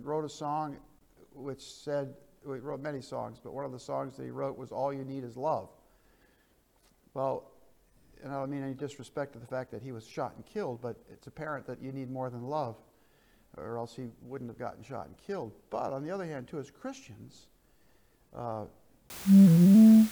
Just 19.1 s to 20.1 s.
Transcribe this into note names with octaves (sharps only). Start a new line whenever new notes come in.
G3
E3
F3
G3
A3